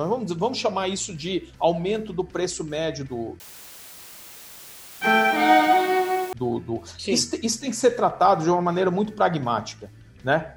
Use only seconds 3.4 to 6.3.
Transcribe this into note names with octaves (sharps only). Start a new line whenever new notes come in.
A3 G5
D#4 F#5
F#4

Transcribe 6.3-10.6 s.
do, do... Isso, isso, tem que ser tratado de uma maneira muito pragmática. Né?